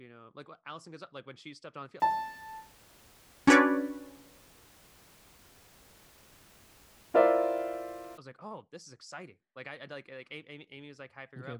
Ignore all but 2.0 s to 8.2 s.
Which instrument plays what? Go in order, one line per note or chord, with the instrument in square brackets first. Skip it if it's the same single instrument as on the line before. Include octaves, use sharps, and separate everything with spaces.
[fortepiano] A5
[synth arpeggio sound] C#4 D4 F#4 B4 C#5 D5
[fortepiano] E4 F4 A#4 C5 D5 E5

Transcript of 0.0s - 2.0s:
You know, like what Allison goes up like when she stepped on the field.